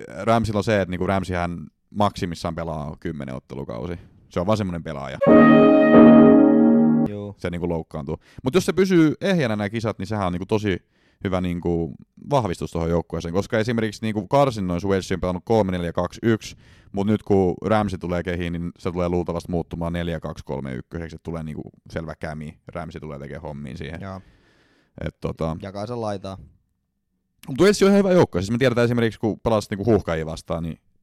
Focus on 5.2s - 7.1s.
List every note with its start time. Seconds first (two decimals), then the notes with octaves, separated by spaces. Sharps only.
5.21 C#5
5.26 D#3 A#3 C#4 G#4 D#5
5.93 D#3 A#3 C#4 G#4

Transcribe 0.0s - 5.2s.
Ramseylla on se, että niinku Ramseyhän maksimissaan pelaa kymmenen ottelukausi. Se on vaan semmoinen pelaaja.